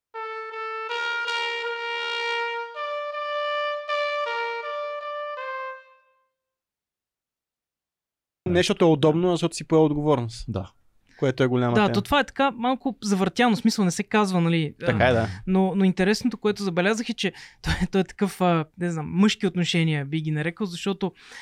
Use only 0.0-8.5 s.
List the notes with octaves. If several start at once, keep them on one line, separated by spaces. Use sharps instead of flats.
A4
A4
A#4
A#4
A#4
D5
D5
D5
A#4
D5
D5
C5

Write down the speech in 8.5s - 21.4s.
не защото е удобно, а защото си поел отговорност, Да. Което е голяма да, тема. то това е така малко завъртяно, смисъл не се казва, нали. Така е, да. Но, но интересното, което забелязах е, че той, той е такъв, а, не знам, мъжки отношения би ги нарекал, защото